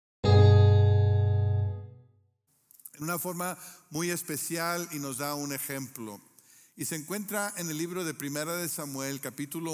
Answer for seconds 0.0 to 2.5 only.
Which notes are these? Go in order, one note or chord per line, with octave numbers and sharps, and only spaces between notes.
G2 B2 G#4